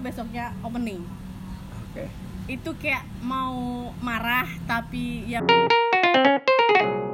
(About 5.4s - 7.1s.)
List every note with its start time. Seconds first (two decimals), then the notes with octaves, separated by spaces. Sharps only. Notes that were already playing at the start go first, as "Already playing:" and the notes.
Already playing: F2 C#3 F#3
5.49 A#4
5.70 A#4
5.93 F#4
6.03 F4
6.14 C4
6.25 C#4
6.48 C5
6.59 A#4
6.69 G#4
6.75 F#4
6.80 C2 A#2 F#3 G#4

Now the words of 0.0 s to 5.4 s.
besoknya opening. oke Itu kayak mau marah tapi ya